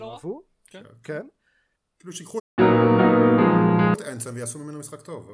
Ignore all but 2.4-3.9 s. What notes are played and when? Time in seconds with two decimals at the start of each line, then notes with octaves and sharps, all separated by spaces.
2.58 A#2 F#3 B3 D#4 A#4
2.98 A#2 F#3 B3 D#4 A#4
3.38 A#2 F3 G#3
3.79 G#3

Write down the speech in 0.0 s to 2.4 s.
לא רע. כן. כן. כאילו שיקחו